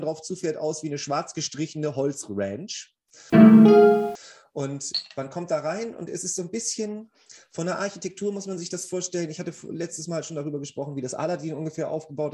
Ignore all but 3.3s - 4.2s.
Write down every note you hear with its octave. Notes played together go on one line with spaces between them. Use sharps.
D#3 G3 A3 A#3 E4
G#4 F5